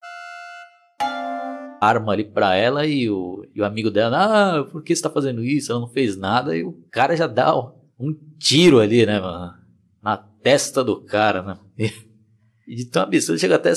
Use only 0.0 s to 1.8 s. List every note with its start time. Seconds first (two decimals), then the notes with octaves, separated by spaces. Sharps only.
0.03 F5 E6 F#6
1.00 C4 D4 F5 G#5